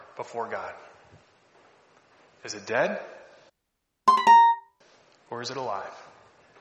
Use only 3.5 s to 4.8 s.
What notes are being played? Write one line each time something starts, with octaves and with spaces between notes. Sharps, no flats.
C6
B5
A#5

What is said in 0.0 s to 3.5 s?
before God. Is it dead